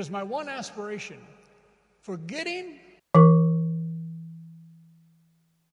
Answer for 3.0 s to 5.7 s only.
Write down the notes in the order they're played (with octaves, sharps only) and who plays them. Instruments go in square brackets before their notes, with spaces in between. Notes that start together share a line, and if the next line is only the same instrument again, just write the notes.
[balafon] E3 A#4 C#6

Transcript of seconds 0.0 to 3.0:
is my one aspiration, forgetting